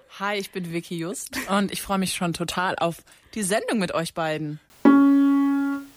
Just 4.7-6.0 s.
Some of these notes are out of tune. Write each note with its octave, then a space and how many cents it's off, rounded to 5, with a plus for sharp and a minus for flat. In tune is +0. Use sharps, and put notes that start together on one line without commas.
C#4 +10